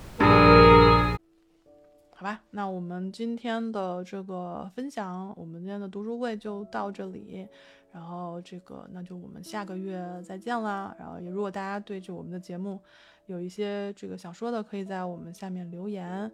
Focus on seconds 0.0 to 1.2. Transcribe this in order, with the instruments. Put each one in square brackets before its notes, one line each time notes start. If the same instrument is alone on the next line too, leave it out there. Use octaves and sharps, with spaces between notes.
[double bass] A#1 [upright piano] G2 [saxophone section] G#4 [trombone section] A#4